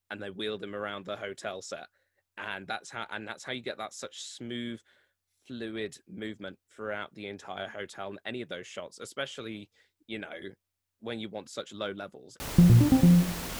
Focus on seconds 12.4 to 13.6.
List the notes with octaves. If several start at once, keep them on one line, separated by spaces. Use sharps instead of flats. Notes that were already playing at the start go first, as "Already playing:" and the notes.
F3
A#2
D4
C4
F3